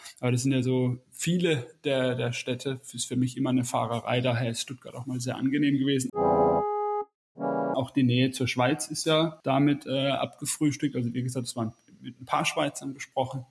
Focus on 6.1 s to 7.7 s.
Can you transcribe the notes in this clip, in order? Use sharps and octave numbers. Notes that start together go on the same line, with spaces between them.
E2 C#3 E3 G3 C4 G#4
C#3 E3 G3 A#3 C#4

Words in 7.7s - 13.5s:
Auch die Nähe zur Schweiz ist ja damit äh, abgefrühstückt, also wie gesagt, es waren mit ein paar Schweizern gesprochen.